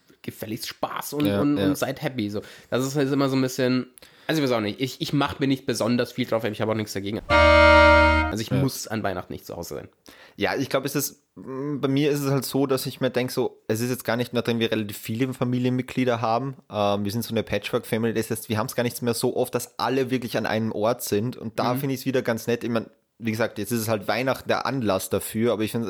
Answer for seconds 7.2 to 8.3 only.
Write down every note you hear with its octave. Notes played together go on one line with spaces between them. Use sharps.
D#2 D#4 D5 F5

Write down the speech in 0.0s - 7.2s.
gefälligst Spaß und, Ja, und, ja. und seid happy. So. Das ist halt immer so ein bisschen, also ich weiß auch nicht, ich, ich mache mir nicht besonders viel drauf, ich habe auch nichts dagegen.